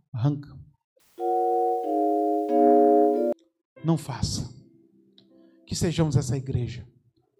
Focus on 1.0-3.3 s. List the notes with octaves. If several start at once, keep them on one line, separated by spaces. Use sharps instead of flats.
F4 A#4 C#5 F#5
D#4 G#4 C#5 F5
B3 D#4 G#4 C#5 F5
F4 A4 D5